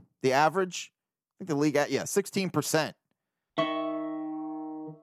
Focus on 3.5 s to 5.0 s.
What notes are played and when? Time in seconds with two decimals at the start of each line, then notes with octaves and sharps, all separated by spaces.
3.58 D#3 E5 C#6